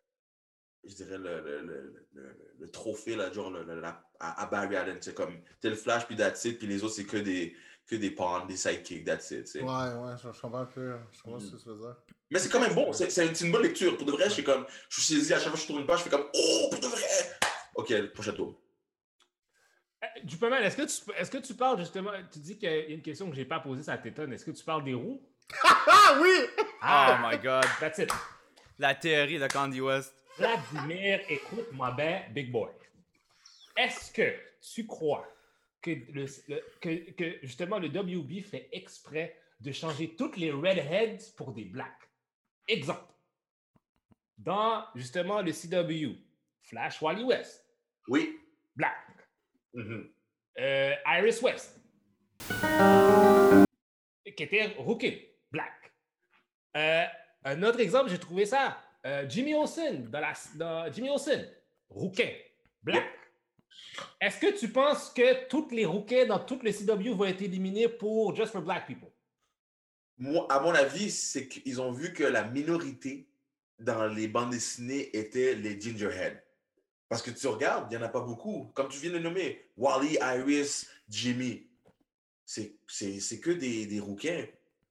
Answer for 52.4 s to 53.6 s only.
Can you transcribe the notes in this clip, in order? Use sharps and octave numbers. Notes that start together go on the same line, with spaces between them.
F#5
D#4
G3
C4
G#3
G4
F4
G2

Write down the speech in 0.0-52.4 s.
je dirais, le, le, le, le, trophée là, genre, à, à, Barry Allen. C'est comme, t'es le Flash, puis that's it, puis les autres, c'est que des, que des pawns, des sidekicks, that's it. Ouais, ouais, je, je, comprends un peu, je comprends ce que tu veux dire. Mais c'est quand même bon, c'est une, une, bonne lecture. Pour de vrai, je suis comme, je suis saisi à chaque fois que je tourne une page, je fais comme, oh, pour de vrai! Ok, prochain tour. Euh, Duperman, est-ce que, tu, est-ce que tu parles justement, tu dis qu'il y a une question que j'ai pas posée, ça t'étonne. Est-ce que tu parles des roues? Ah oui! Oh my god. That's it. La théorie de Candy West. Vladimir, écoute-moi bien, big boy. Est-ce que tu crois que, le- le- que, que justement le WB fait exprès de changer toutes les redheads pour des blacks? Exemple. Dans justement le CW, Flash Wally West, Oui. black. Mhm. Euh, Iris West,